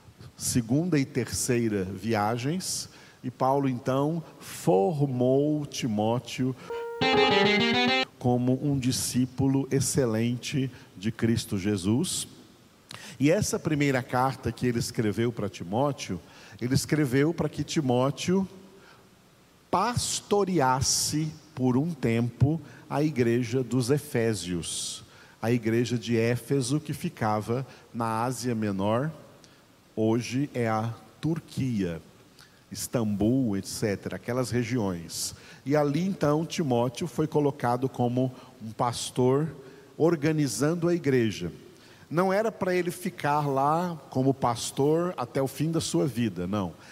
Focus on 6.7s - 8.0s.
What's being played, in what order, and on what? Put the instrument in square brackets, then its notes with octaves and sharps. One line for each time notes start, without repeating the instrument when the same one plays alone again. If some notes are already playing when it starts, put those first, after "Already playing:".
Already playing: [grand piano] A#4
[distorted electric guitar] C4 [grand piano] A4
[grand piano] G#4
[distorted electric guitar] C4
[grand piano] G#4
[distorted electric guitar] G3 [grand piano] G4
[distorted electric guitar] G#3
A#3
B3
C4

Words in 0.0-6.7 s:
segunda e terceira viagens. E Paulo então formou Timóteo